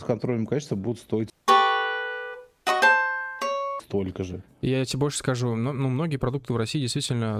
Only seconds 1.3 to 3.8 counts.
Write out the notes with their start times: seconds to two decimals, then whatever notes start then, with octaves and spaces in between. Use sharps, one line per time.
1.48 G4 A4 B4 C#6
2.67 F#4 D#5 B5 C#6
2.82 C5 A5
3.42 C#5